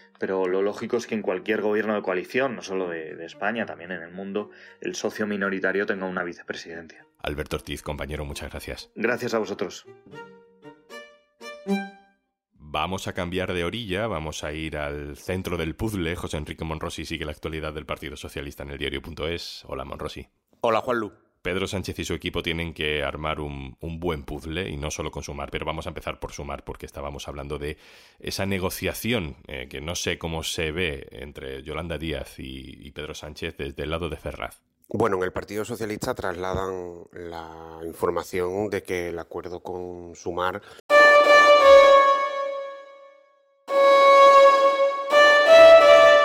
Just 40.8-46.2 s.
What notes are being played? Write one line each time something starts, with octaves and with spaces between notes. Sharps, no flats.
D5
D5
C#5
C#5
D5
E5
D5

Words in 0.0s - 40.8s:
pero lo lógico es que en cualquier gobierno de coalición, no solo de, de España, también en el mundo, el socio minoritario tenga una vicepresidencia. Alberto Ortiz, compañero, muchas gracias. Gracias a vosotros. Vamos a cambiar de orilla, vamos a ir al centro del puzzle. José Enrique Monrosi sigue la actualidad del Partido Socialista en el diario.es. Hola, Monrosi. Hola, Juanlu. Pedro Sánchez y su equipo tienen que armar un, buen puzzle y no solo con Sumar, pero vamos a empezar por Sumar porque estábamos hablando de esa negociación eh, que no sé cómo se ve entre Yolanda Díaz y, y Pedro Sánchez desde el lado de Ferraz. Bueno, en el Partido Socialista trasladan la información de que el acuerdo con Sumar